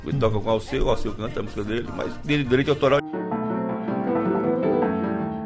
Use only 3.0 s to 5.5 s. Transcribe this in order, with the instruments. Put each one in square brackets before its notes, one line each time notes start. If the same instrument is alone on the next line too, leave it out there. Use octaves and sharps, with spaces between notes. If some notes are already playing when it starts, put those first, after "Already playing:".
Already playing: [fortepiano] D#3
F#3 A3 D#4
[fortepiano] B2 [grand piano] A3
[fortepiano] F#3 C4
C2
C3 E3 G3
[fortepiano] A2 [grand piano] B3
[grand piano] A3
[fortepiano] F#3 [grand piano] G3
[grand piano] A3 [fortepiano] B3
[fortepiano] E2 [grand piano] B3
[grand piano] C4
[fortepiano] D#3 A3 E4 A4 [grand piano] G3
[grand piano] B3
[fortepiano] F#2 [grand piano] A3
[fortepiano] E3 G3
D#2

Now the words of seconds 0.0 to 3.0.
Ele toca com o Alceu, o Alceu canta a música dele, mas dele, direito autoral